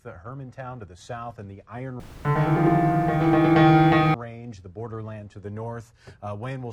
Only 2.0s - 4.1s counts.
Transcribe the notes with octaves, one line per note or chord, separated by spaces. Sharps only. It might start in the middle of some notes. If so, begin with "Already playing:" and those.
D3
D#3
E3
F3
F3
D#3
E3
D#3
E3
D#3
D#3